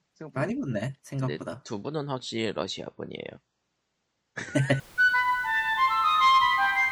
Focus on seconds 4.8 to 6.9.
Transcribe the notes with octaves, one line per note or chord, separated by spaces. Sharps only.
F#6
B5
A5
C6
E6
D#6
C6
B5
G5
C7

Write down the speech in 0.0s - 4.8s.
생각보다. 많이 붙네 생각보다. 두 분은 확실히 러시아 분이에요.